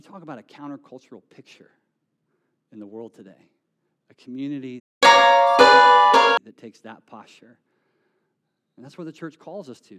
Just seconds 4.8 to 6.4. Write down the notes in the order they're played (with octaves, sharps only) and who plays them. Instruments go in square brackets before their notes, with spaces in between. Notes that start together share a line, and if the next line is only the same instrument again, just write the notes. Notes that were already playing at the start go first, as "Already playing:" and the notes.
[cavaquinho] C#5 F5 A#5 D6
G#4 B4 D5
A#4 C#5 F5